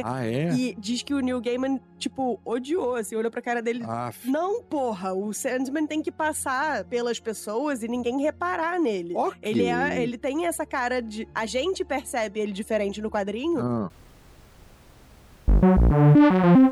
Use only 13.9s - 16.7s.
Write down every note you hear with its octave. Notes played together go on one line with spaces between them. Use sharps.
G1
F#3
A#1
D3
D4
F#3
F3
C4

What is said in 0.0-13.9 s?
Ah, é? E diz que o Neil Gaiman, tipo, odiou, assim, olhou pra cara dele. Ah, Não, porra, o Sandman tem que passar pelas pessoas e ninguém reparar nele. ok. Ele, é, ele tem essa cara de. A gente percebe ele diferente no quadrinho, Ah.